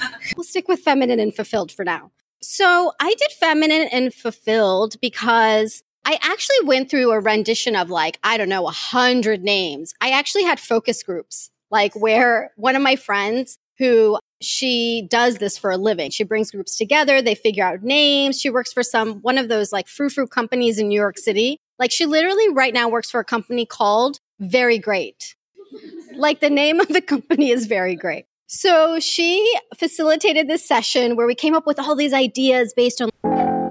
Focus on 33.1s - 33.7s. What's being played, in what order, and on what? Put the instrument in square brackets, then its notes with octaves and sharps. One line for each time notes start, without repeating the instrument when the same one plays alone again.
[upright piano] F3 A3 C4 D#4 G#5
G5
F#5
G5